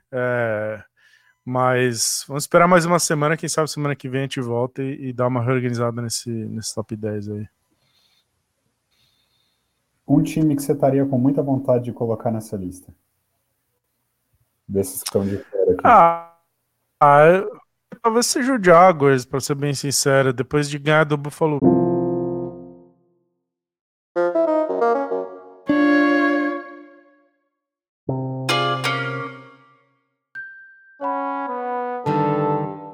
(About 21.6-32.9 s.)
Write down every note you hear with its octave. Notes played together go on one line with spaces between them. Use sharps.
C2 E3 F3
F3
E4
D#4
F#2
A#3
C#4
F#2
D4 F4 C#5
C3
F4 G#4 D5
A#3 C#4
G6
C#4 C#5 F#5 B5
B3
G2 D3 D#3 G3 A4 A5